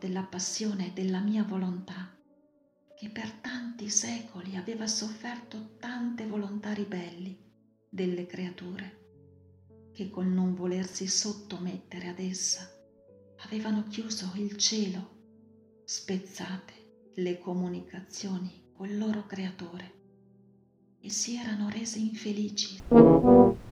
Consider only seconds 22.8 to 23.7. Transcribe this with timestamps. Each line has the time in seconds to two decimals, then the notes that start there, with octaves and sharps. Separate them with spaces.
22.91 D#2 C#3 E3 A#3
23.22 A#2 G3 B3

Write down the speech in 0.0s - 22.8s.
della passione della mia volontà che per tanti secoli aveva sofferto tante volontà ribelli delle creature, che col non volersi sottomettere ad essa avevano chiuso il cielo, spezzate le comunicazioni col loro creatore e si erano rese infelici